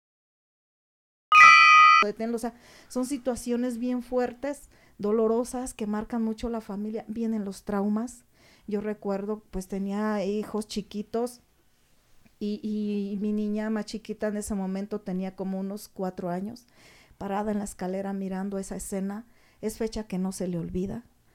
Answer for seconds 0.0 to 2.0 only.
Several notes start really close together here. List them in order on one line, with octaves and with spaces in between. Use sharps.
D#6 D#7 D7 B6 E6